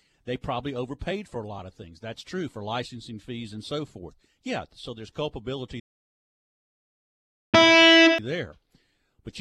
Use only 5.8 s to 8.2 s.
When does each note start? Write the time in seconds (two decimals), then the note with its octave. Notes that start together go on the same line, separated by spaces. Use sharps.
7.55 E4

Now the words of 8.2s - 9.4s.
there, but